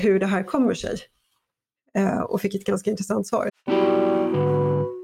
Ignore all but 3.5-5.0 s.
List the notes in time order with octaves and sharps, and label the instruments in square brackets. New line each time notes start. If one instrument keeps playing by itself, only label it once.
[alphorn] G3 [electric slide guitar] B3 E4 G4 [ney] F#4
[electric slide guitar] G#2 D3 [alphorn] B4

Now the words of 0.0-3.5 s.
hur det här kommer sig. Eh, och fick ett ganska intressant svar.